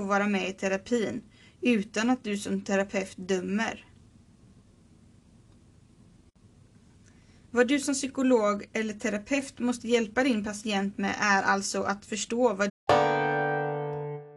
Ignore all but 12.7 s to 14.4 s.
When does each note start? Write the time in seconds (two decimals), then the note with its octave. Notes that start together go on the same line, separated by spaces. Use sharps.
12.89 D3 A#3 B3 D5 G5